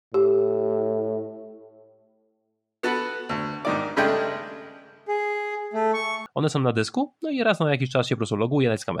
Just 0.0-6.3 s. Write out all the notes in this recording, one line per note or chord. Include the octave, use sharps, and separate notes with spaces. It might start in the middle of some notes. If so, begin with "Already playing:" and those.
A2 G4
B3 F#4 A4 B4
D2
G#2 D#3 D5
G2 C#3 G#3 A3 D4 G5
G#4
A3
C#6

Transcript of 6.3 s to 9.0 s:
One są na dysku, no i raz na jakiś czas się po prostu loguję, naciskam